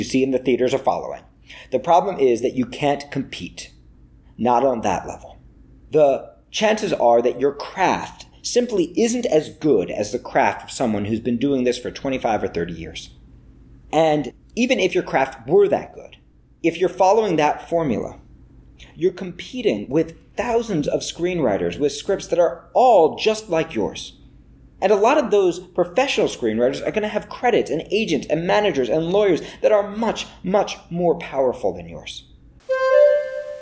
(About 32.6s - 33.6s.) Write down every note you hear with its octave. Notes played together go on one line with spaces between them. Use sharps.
C5
D5